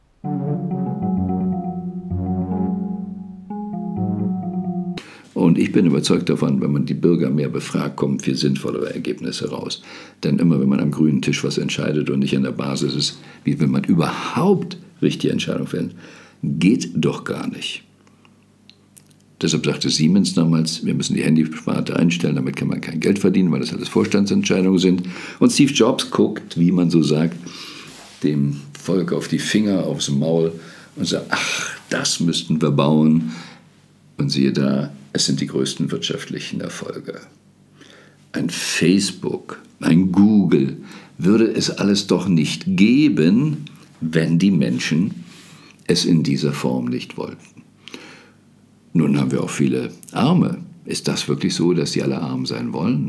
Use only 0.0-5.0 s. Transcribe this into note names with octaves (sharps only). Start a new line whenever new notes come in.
D3 F#3
C#3
D3 F3
C#3 F#3
B2 G#3
G#2 F#3
F#2 F#3
F#3
F#3
F3
F#3
F#2 F3
F#3
F#3
G#3
F#3
G#3
F3
G#2 F#3
F#3
F3
F#3
F3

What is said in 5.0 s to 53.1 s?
Und ich bin überzeugt davon, wenn man die Bürger mehr befragt, kommen viel sinnvollere Ergebnisse raus. Denn immer wenn man am grünen Tisch was entscheidet und nicht an der Basis ist, wie wenn man überhaupt richtige Entscheidungen fällt, geht doch gar nicht. Deshalb sagte Siemens damals, wir müssen die Handysparte einstellen, damit kann man kein Geld verdienen, weil das alles Vorstandsentscheidungen sind. Und Steve Jobs guckt, wie man so sagt, dem Volk auf die Finger, aufs Maul und sagt, ach, das müssten wir bauen. Und siehe da, es sind die größten wirtschaftlichen Erfolge. Ein Facebook, ein Google würde es alles doch nicht geben, wenn die Menschen es in dieser Form nicht wollten. Nun haben wir auch viele Arme. Ist das wirklich so, dass sie alle arm sein wollen?